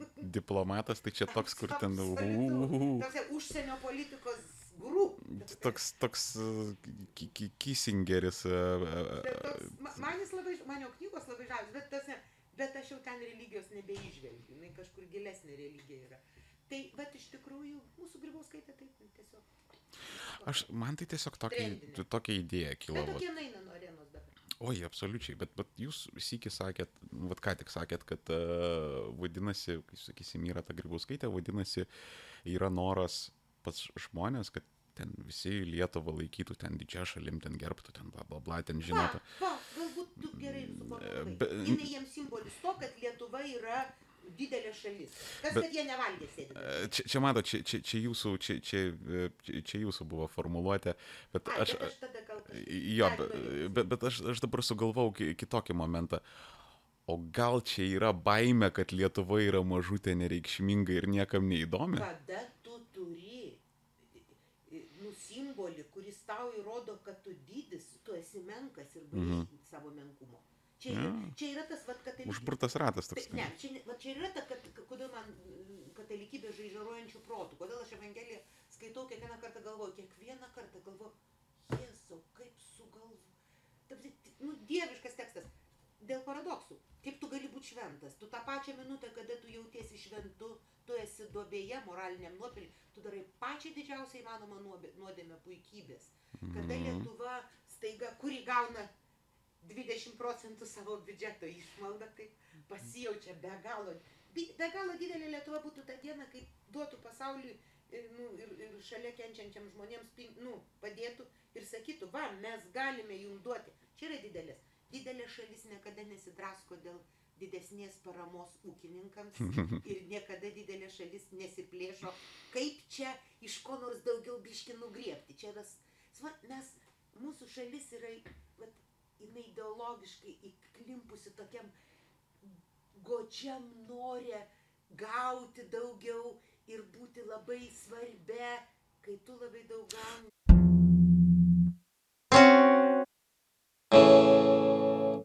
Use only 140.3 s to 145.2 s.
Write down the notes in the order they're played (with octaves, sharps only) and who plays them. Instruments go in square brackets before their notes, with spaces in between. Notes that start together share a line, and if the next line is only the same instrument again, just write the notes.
[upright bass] E2 F3
[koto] C4 C#4 F#4
[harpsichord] A2 C#3 E3